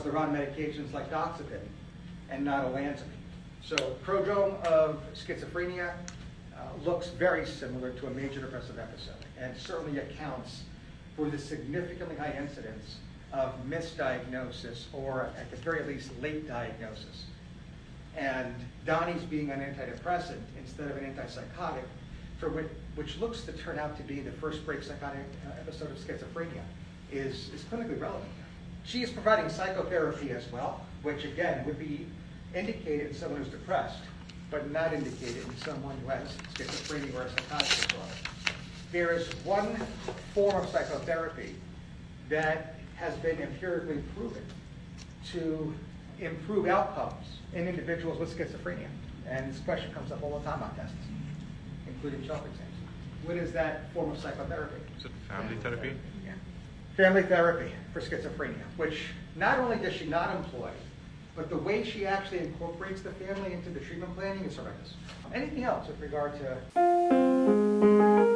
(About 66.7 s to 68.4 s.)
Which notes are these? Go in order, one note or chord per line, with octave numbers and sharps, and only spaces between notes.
F4
C4
G#3
G#3
G#4
A#4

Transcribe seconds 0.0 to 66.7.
they're on medications like doxepin and not olanzapine. So prodrome of schizophrenia uh, looks very similar to a major depressive episode and certainly accounts for the significantly high incidence of misdiagnosis or at the very least late diagnosis. And Donnie's being an antidepressant instead of an antipsychotic, for which, which looks to turn out to be the first break psychotic uh, episode of schizophrenia, is, is clinically relevant. She is providing psychotherapy as well, which again would be indicated in someone who's depressed, but not indicated in someone who has schizophrenia or a psychotic disorder. there is one form of psychotherapy that has been empirically proven to improve outcomes in individuals with schizophrenia. And this question comes up all the time on tests, including shelf exams. What is that form of psychotherapy? Is it family therapy? Yeah. Family therapy for schizophrenia, which not only does she not employ, but the way she actually incorporates the family into the treatment planning is horrendous. Anything else with regard to